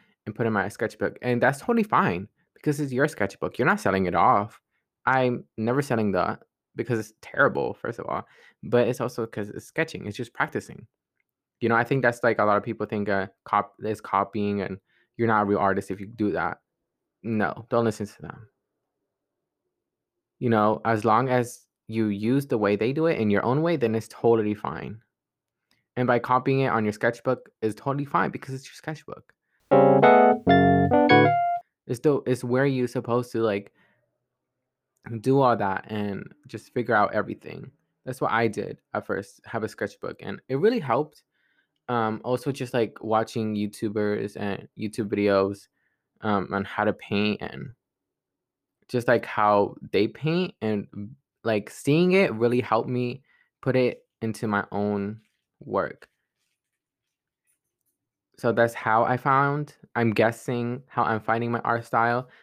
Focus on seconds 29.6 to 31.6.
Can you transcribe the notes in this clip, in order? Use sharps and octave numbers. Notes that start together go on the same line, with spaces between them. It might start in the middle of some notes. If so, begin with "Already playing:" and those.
C#3 G3 C4 C#4
A3 B3 G#4 A4 D#5 F#5
F#2 C#3 F5 A6
B3 D4
A2 D3 F#4 B4 G#6 C#7
F5